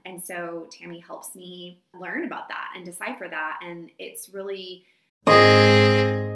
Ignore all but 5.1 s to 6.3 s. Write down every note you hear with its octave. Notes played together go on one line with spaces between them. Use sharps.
G#2 C4 G#4 D#5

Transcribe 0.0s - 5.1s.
And so Tammy helps me learn about that and decipher that. And it's really